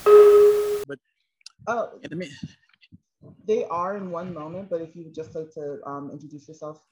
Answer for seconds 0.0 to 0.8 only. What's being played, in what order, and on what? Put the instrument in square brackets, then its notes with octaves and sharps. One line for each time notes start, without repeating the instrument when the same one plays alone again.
[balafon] G#4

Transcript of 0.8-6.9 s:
but oh, they are in one moment. But if you would just like to um, introduce yourself.